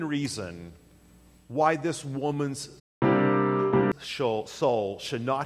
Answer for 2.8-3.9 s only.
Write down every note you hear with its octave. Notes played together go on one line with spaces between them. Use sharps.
C3 G3 A#3 D4 G4
C3 G3 A#3 D4 G4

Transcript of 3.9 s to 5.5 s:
soul should not